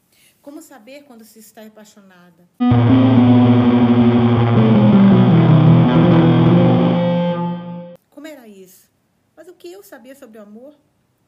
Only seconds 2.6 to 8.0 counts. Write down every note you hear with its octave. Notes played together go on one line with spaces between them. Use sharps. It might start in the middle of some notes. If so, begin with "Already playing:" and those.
Already playing: B3
A#2
A#2 C4
A#2
B3
A#2
A#2
A#2
A#2
A#2
A#2
A#2
B2 A3
B2 G#3
B2 G3
B2 F#3
B2 E3
B2 D#3
B2 E3
B2
E3
B2 F3
E3
B2 E3
B2 E3
F3
B2
B2